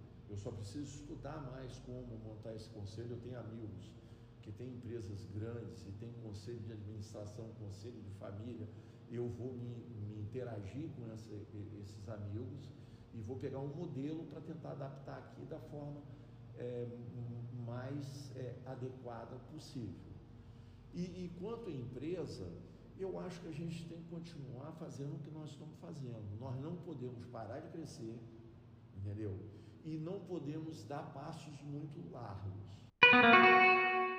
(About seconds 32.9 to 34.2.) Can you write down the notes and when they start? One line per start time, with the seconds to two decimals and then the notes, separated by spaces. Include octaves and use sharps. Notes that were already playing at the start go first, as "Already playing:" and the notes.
33.03 B4
33.13 B3
33.23 A#3
33.33 F#4
33.43 F#4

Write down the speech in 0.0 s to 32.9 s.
Eu só preciso estudar mais como montar esse conselho. Eu tenho amigos que têm empresas grandes e têm conselho de administração, conselho de família. Eu vou me, me interagir com essa, esses amigos e vou pegar um modelo para tentar adaptar aqui da forma é, mais é, adequada possível. E, e quanto à empresa, eu acho que a gente tem que continuar fazendo o que nós estamos fazendo. Nós não podemos parar de crescer, entendeu? E não podemos dar passos muito largos.